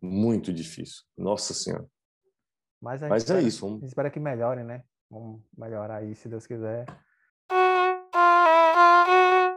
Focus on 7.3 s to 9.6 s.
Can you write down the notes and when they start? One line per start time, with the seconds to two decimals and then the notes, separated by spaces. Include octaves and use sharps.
7.52 F#4
8.15 F4
8.46 E4
8.77 F4
9.08 F#4